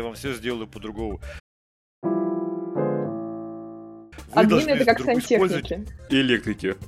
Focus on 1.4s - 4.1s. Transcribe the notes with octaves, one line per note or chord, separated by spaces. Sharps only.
E3 F3 G3 E4
D3 F3 G#3 B3 G#4 C5
A1